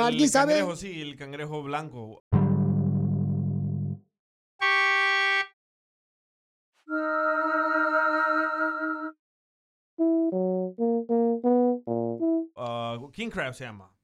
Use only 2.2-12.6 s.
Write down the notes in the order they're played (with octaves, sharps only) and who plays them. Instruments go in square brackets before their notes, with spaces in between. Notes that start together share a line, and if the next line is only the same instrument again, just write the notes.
[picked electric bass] G#2 D3 F#3 G3
[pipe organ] G4 C#6
[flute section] D#4 E6 F6
[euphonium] E4
F#3
A#3
A#3
B3
A#2
E4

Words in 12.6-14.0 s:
ah, king crab se llama.